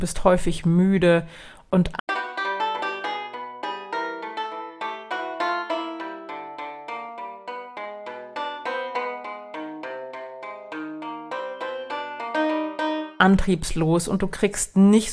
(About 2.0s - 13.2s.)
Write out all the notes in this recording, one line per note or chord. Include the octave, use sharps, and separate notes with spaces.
G4
B3 F#4
G4
G3
A4
B2
G4
B2 G#4
B3
G3 G#4
E3 A#4
A3
A4
E3
A3 G4
E3 F#4
A3 F4
A#3 E4
G3
D3
D3
A#3
G3
B3
G#3
B2
B2 D4
B3 C4
G#3 B3
G#3
D#3
C3
C3
G#3
D#3
A#3
G3 C4
B2 C4
B2 D4
A#3
D#4
G3
G3 D#4